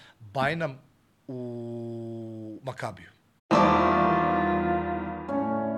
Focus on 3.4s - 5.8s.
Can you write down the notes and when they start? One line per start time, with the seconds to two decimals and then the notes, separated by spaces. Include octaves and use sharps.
3.51 E2 D#3 F3 G3 A3 F4 B4 D5
5.28 A2 D3 C#4